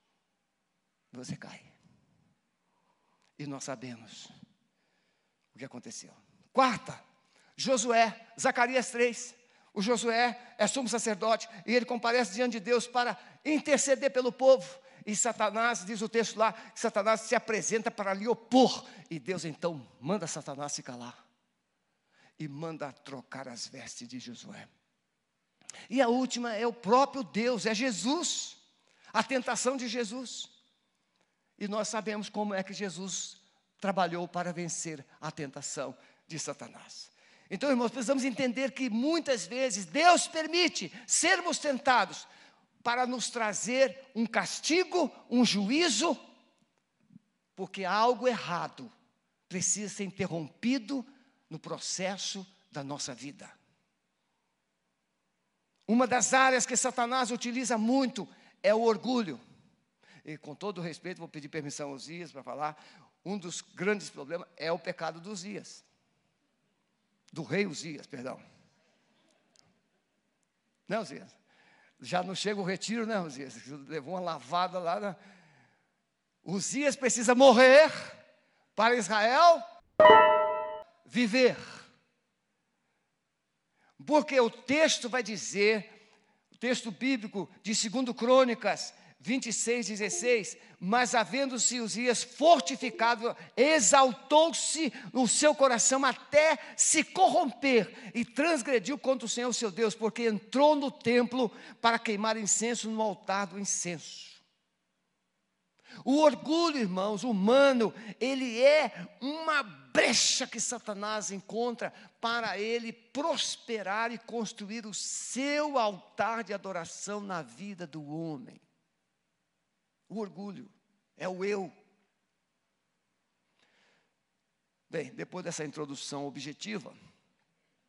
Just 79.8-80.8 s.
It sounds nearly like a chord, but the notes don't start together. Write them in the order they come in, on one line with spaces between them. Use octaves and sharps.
D#5 B5 A4